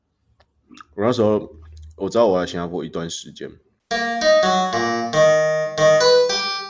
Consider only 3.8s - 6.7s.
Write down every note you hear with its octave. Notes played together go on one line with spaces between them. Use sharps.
A#3
D#4
F#3
A#2
D#3
D#3
B4
G4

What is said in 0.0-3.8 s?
我那时候我知道我在新加坡一段时间，